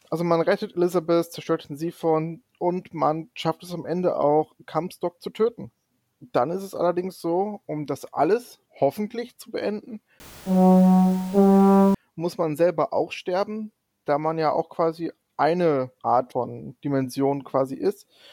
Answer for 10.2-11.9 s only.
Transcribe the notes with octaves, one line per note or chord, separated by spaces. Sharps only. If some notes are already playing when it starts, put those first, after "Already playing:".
F#3
G3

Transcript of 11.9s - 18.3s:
muss man selber auch sterben, da man ja auch quasi eine Art von Dimension quasi ist.